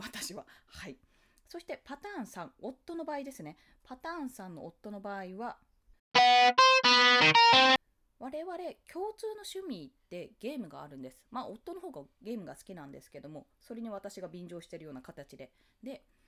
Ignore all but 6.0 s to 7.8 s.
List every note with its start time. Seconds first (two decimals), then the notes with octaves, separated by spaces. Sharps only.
6.16 B3 F#5
6.59 C5
6.85 B3
7.22 D#3
7.35 A#4
7.53 C4